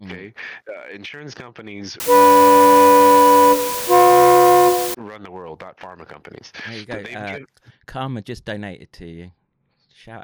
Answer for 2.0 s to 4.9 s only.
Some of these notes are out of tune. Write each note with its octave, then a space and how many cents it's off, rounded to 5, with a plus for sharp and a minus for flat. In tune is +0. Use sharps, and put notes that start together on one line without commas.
D4 -20 B4 -5
F4 +40 B4 +10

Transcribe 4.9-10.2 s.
run the world, not pharma companies. There you go. Uh, Karma just donated to you. Shout